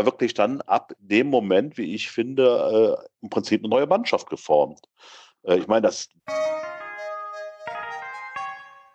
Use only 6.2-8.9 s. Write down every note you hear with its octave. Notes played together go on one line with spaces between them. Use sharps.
C#4 D#5
D#4
F4
G#4
D#5
D#5
D#5
A#4 F5
G#4
A#4
G5
C5
G#5
C#5 G5